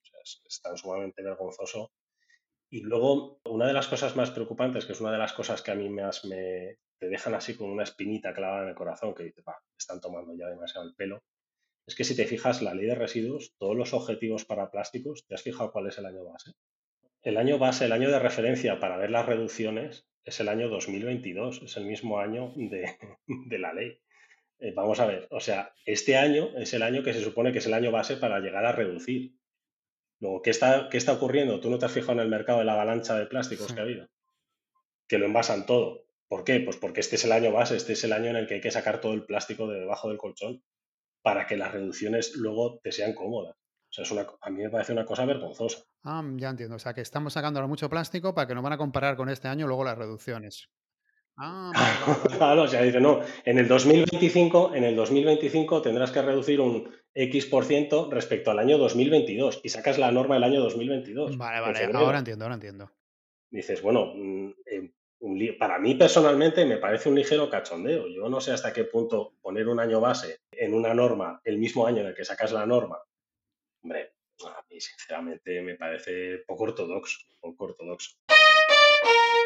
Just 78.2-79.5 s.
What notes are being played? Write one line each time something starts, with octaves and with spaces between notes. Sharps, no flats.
D#5
D5
A#4